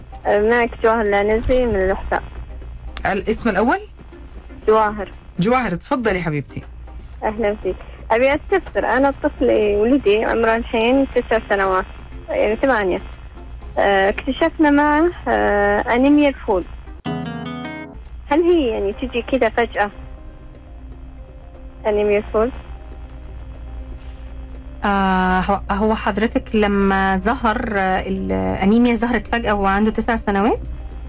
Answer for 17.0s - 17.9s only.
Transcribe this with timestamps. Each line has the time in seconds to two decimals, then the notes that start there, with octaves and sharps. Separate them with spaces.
17.05 E2 C#3 E3 G#3 B3
17.26 A#3
17.46 B3
17.65 D#4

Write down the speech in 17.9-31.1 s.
هل هي يعني تجي كذا فجأة أنيميا الفول آه هو- حضرتك لما ظهر آه، الانيميا ظهرت فجأة وهو عنده تسع سنوات؟